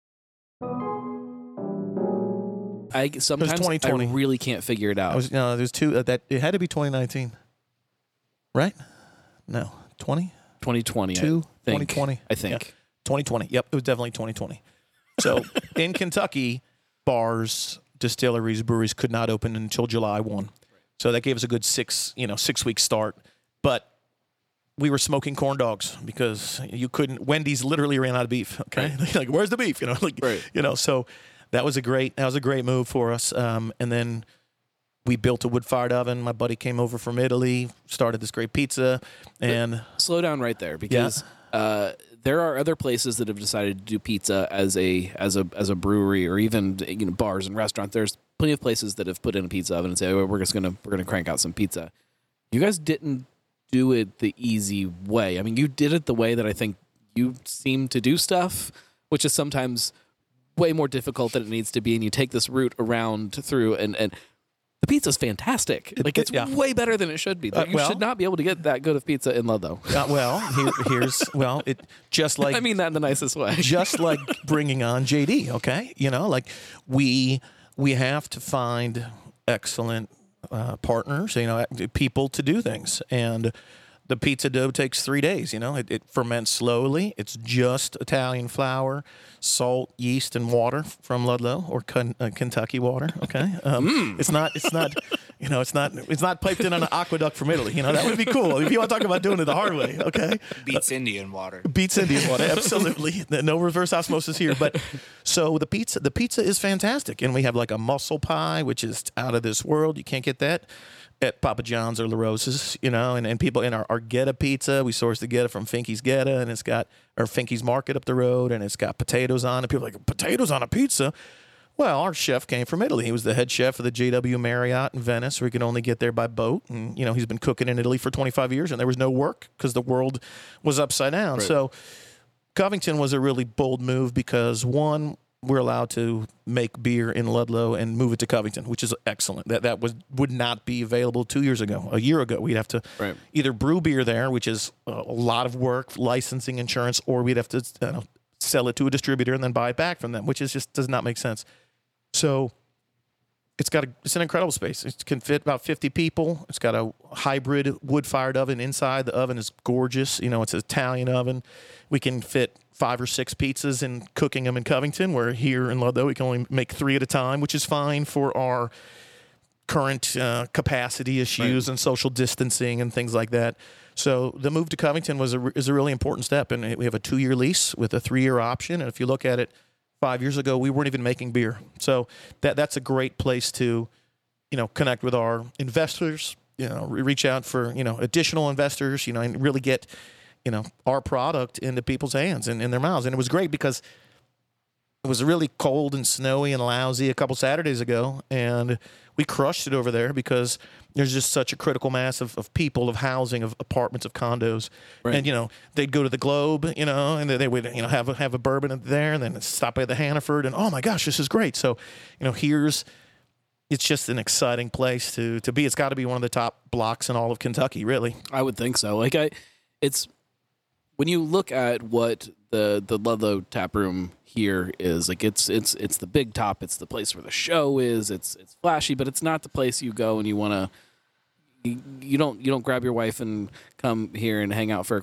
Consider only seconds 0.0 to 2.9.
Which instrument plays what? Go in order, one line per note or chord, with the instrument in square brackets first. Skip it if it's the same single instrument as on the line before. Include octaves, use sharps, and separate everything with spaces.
[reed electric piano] C2 A#2 E3 B3 D5 D#6
G#4 C6
B3
A#2 E3 F#3 G3 D4 E4
A#2 F#3 G3 A3 D#4 G#4